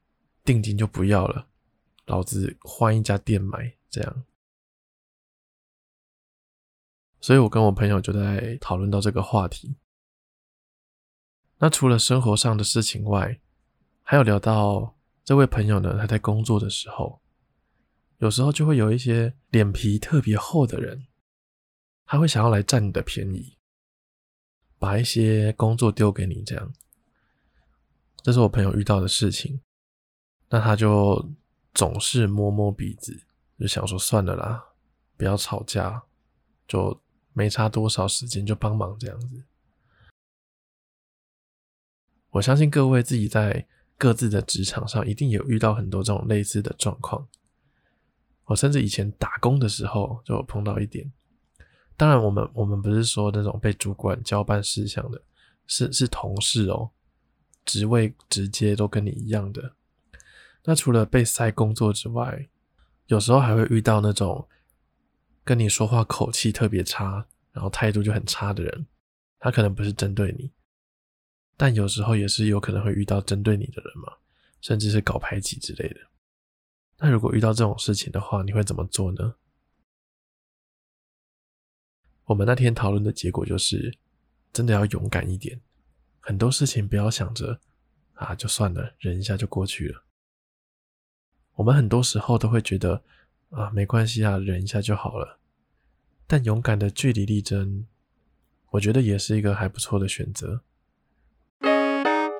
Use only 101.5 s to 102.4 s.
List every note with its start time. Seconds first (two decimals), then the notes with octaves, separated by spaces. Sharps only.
101.64 C#4 G#4 D#5
102.05 D#4 G#4 D5 F#5